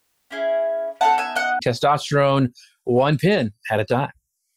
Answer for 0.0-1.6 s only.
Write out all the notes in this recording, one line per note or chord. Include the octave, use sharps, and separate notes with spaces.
C#4 E4 G#4
B3 D#4 A4 F#5 A5
E5 G#5
D#5 F#5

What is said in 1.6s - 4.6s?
testosterone one pin at a time.